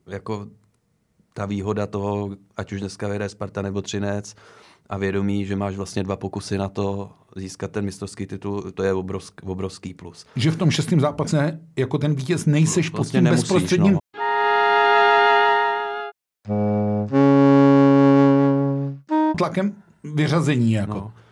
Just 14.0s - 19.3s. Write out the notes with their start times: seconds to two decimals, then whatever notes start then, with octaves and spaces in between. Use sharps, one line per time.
14.21 G#4 F5 A#5
16.48 G#2
17.11 C#3
19.11 D#4